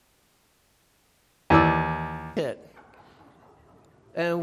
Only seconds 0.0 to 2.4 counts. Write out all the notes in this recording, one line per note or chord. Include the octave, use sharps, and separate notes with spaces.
D#2 E3 D5 E6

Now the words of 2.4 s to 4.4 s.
it. And